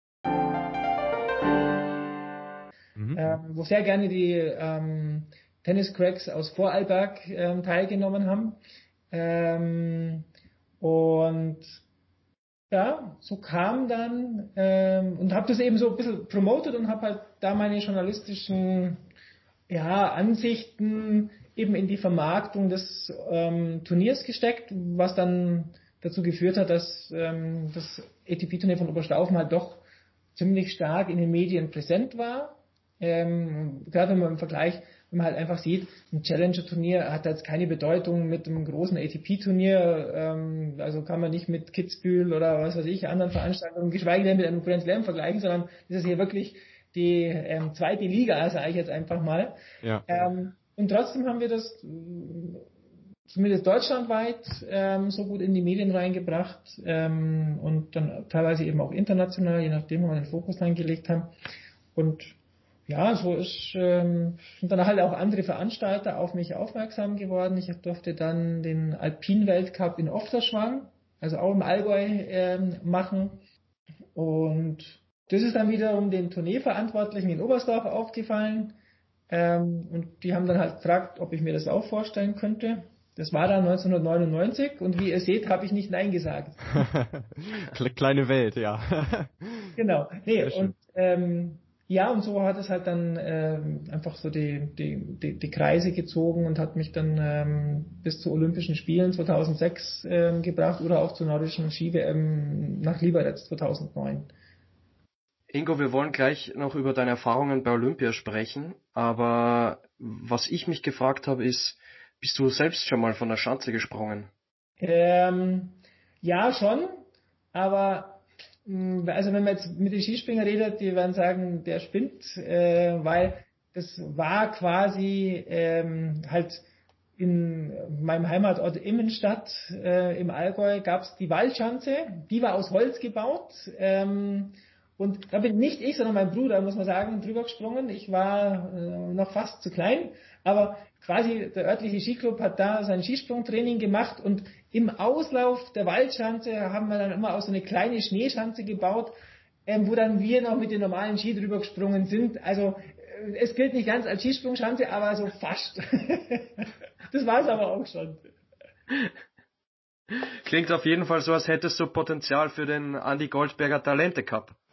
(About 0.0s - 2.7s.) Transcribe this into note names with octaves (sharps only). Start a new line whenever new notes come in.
D3 F3 C4 G5
F5
G5
F5
D5
A#4
C5
D3 G3 D4